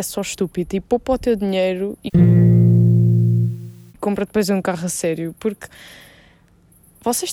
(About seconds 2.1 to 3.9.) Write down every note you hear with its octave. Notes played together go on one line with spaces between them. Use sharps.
A#2 E3 F3